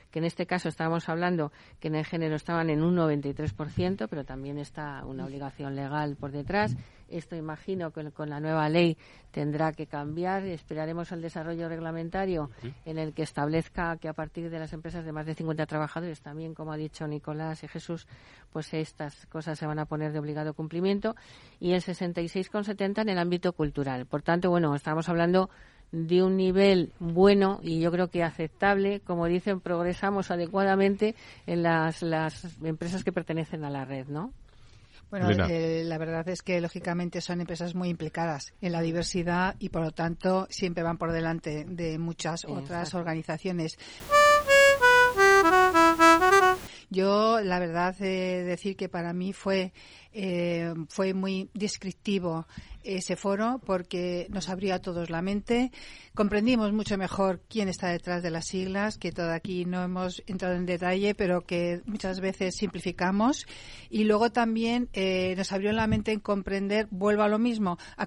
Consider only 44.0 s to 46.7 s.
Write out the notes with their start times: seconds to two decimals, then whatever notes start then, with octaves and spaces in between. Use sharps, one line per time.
44.12 D5
44.47 C#5
44.82 B4
45.16 G4
45.43 E4
45.51 F#4
45.74 E4
45.98 E4
46.21 F#4
46.31 G4
46.41 F#4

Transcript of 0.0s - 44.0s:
que en este caso estábamos hablando que en el género estaban en un 93%, pero también está una obligación legal por detrás. Esto imagino que con la nueva ley tendrá que cambiar. Esperaremos el desarrollo reglamentario en el que establezca que a partir de las empresas de más de 50 trabajadores, también como ha dicho Nicolás y Jesús, pues estas cosas se van a poner de obligado cumplimiento. Y el 66,70 en el ámbito cultural. Por tanto, bueno, estamos hablando de un nivel bueno y yo creo que aceptable, como dicen, progresamos adecuadamente en las, las empresas que pertenecen a la red, ¿no? Bueno, eh, la verdad es que lógicamente son empresas muy implicadas en la diversidad y por lo tanto siempre van por delante de muchas otras organizaciones.